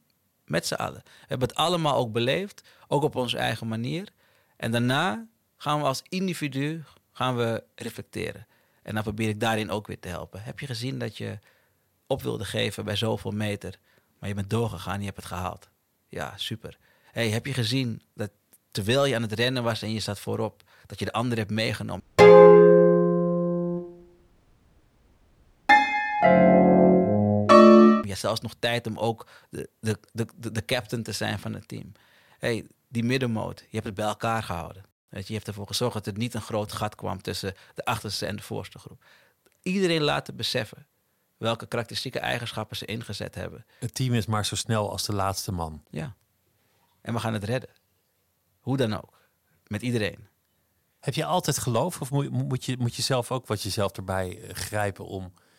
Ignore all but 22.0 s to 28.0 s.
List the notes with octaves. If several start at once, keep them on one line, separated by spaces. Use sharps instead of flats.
F3 G#4
G#5 A6 C7
F#1 D2 F#3 C5 E5 F5
G#2
A3 D4 F4 D5 D#5 C#6 E6